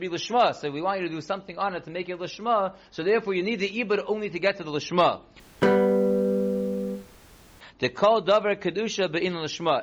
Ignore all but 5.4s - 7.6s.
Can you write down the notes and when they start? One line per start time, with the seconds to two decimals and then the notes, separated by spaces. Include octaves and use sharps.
5.63 G3 B3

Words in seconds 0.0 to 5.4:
be lishma. So we want you to do something on it to make it lishma. So therefore you need the ibud only to get to the lishma.